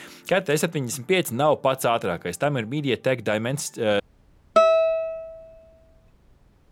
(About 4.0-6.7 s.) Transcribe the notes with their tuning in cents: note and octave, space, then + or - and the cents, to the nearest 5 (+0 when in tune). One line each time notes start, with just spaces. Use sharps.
E5 -25